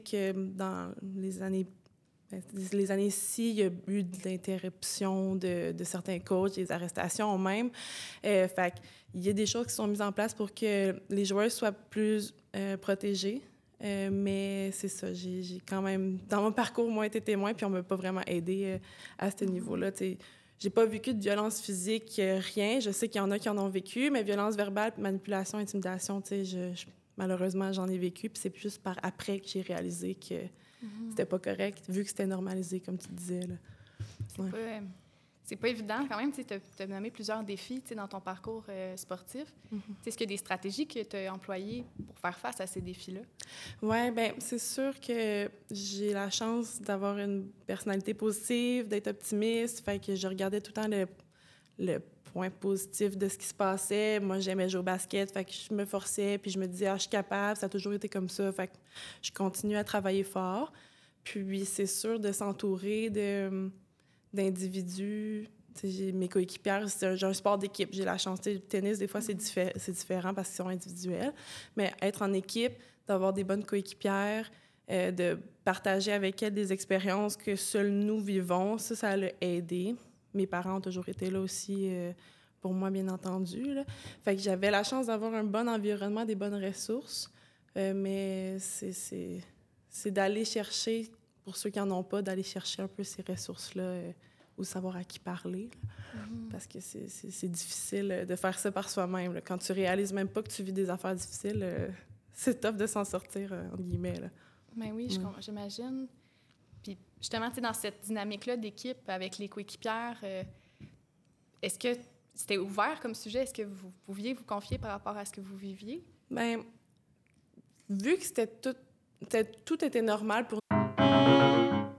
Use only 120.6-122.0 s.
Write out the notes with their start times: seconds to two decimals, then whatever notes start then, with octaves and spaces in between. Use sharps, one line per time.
120.71 G#2 C3
120.98 G#2 C3 C#4
121.12 G#2 C3
121.26 A#2 C#3
121.39 A#2 C#3
121.53 A#2
121.71 G#2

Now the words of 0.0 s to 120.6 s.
que dans les années ben, les années-ci, il y a eu de l'interruption de, de, certains coachs, des arrestations même. Euh, fait il y a des choses qui sont mises en place pour que les joueurs soient plus euh, protégés. Euh, mais c'est ça, j'ai quand même, dans mon parcours, moi, été témoin, puis on m'a pas vraiment aidé à ce mm-hmm. niveau-là. J'ai pas vécu de violence physique, rien. Je sais qu'il y en a qui en ont vécu, mais violence verbale, manipulation, intimidation, je, je malheureusement, j'en ai vécu. Puis c'est plus par après que j'ai réalisé que mhm. c'était pas correct, vu que c'était normalisé, comme tu disais. Là. c'est pas évident quand même. Tu as, nommé plusieurs défis dans ton parcours euh, sportif. Mm-hmm. Est-ce qu'il y a des stratégies que tu as employées pour faire face à ces défis-là? Oui, bien, c'est sûr que j'ai la chance d'avoir une personnalité positive, d'être optimiste. Fait que je regardais tout le temps le, le point positif de ce qui se passait. Moi, j'aimais jouer au basket, fait que je me forçais, puis je me disais, ah, je suis capable, ça a toujours été comme ça. Fait que je continue à travailler fort. Puis c'est sûr de s'entourer de d'individus. J'ai mes coéquipières, c'est un, sport d'équipe. J'ai la chance. Le tennis, des fois, c'est différent parce qu'ils sont individuels. Mais être en équipe, d'avoir des bonnes coéquipières, euh, de partager avec elles des expériences que seuls nous vivons, ça, ça l'a aidé. Mes parents ont toujours été là aussi euh, pour moi, bien entendu. Là. Fait que j'avais la chance d'avoir un bon environnement, des bonnes ressources. Euh, mais c'est d'aller chercher pour ceux qui n'en ont pas, d'aller chercher un peu ces ressources-là euh, ou savoir à qui parler. Mm-hmm. Parce que c'est difficile de faire ça par soi-même. Quand tu réalises même pas que tu vis des affaires difficiles, c'est top de s'en sortir, euh, en guillemets. Là. Mais ben oui, j'imagine. Puis justement, dans cette dynamique-là d'équipe avec les coéquipières, est-ce que c'était ouvert comme sujet? Est-ce que vous pouviez vous confier par rapport à ce que vous viviez? Bien, vu que c'était tout tout était normal pour